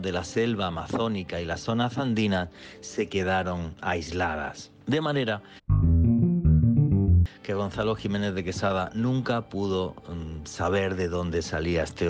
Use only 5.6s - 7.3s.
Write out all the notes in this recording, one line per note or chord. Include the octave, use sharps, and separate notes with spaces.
G1
E2
A#2
F3
D#2
A#2
D3
G2
F2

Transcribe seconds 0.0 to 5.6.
de la selva amazónica y las zonas andinas se quedaron aisladas. De manera